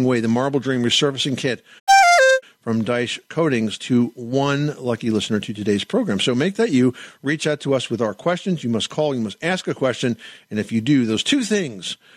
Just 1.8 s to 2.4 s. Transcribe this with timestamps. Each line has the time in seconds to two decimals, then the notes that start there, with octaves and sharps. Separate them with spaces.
1.88 G5
2.03 F5
2.19 C5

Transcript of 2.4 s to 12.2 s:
from Daich Coatings to one lucky listener to today's program. So make that you. Reach out to us with our questions. You must call, you must ask a question. And if you do those two things,